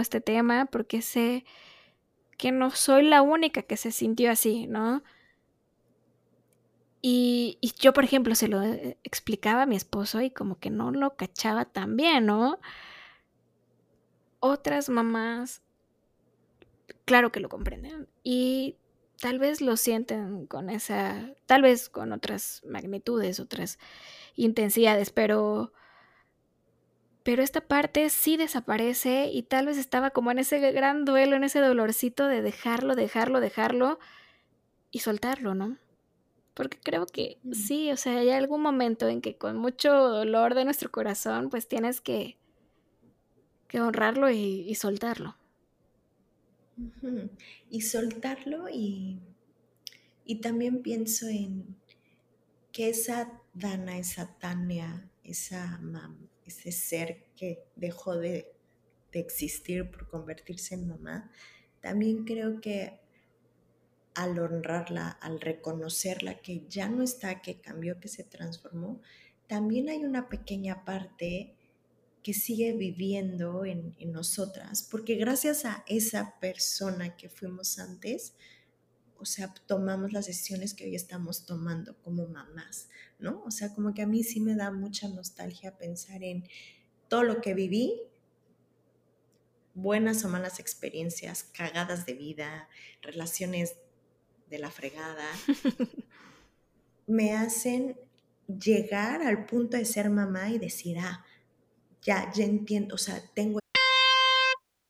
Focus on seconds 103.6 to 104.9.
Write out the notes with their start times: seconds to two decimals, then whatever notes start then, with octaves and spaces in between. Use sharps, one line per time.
103.76 C5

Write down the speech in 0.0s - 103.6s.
este tema, porque sé que no soy la única que se sintió así, ¿no? Y, y, yo, por ejemplo, se lo eh, explicaba a mi esposo y como que no lo cachaba tan bien, ¿no? Otras mamás, claro que lo comprenden. Y tal vez lo sienten con esa, tal vez con otras magnitudes, otras intensidades, pero pero esta parte sí desaparece y tal vez estaba como en ese gran duelo, en ese dolorcito de dejarlo, dejarlo, dejarlo y soltarlo, ¿no? Porque creo que mm. sí, o sea, hay algún momento en que con mucho dolor de nuestro corazón, pues tienes que, que honrarlo y, soltarlo. Y soltarlo y, y también pienso en que esa Dana, esa Tania, esa ese ser que dejó de, de existir por convertirse en mamá, también creo que al honrarla, al reconocerla que ya no está, que cambió, que se transformó, también hay una pequeña parte que sigue viviendo en, en, nosotras, porque gracias a esa persona que fuimos antes, o sea, tomamos las decisiones que hoy estamos tomando como mamás, ¿no? O sea, como que a mí sí me da mucha nostalgia pensar en todo lo que viví, buenas o malas experiencias, cagadas de vida, relaciones de la fregada, me hacen llegar al punto de ser mamá y decir, ah, ya, ya entiendo, o sea, tengo